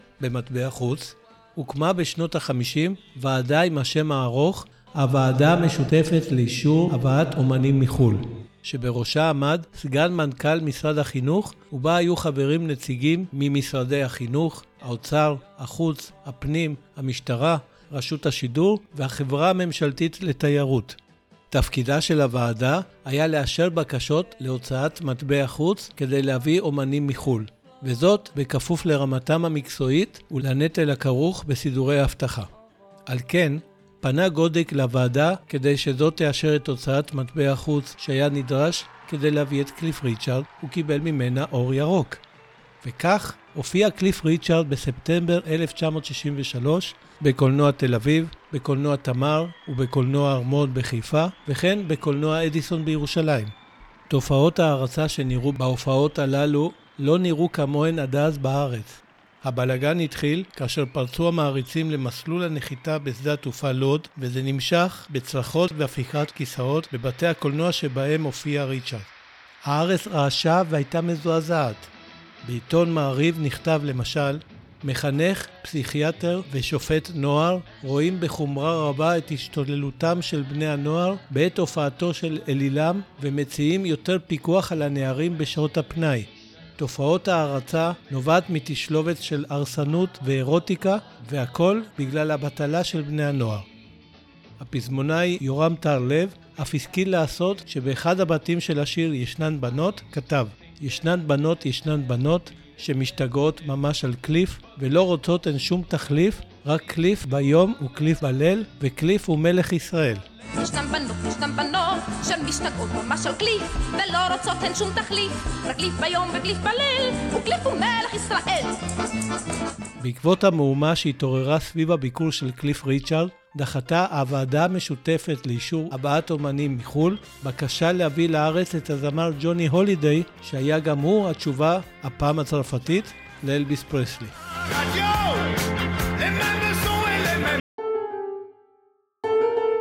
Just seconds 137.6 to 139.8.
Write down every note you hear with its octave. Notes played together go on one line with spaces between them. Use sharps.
A4
G#4
G4
A4
A#4
A4